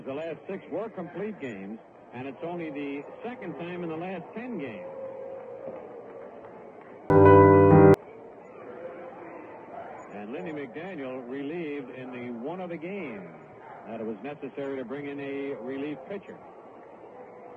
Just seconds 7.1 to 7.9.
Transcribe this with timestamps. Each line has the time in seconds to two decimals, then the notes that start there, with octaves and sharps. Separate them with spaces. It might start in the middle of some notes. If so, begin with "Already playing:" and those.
Already playing: G2 D#3 G3 B4
7.25 B4
7.71 D#3 G3